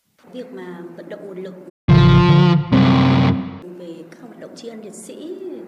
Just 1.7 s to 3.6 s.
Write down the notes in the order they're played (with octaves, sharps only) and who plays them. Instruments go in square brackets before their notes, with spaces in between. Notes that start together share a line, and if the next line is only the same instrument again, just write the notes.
[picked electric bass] A1 C#3 E3 [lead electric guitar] F3
[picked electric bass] D3
[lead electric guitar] F#2 C3 [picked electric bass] F#3 G3 C4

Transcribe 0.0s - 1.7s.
Việc mà vận động nguồn lực